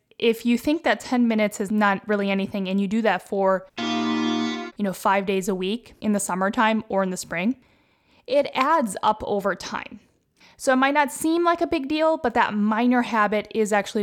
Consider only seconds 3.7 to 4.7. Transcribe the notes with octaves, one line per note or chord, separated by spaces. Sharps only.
A#2 B3 D#4 F4 G4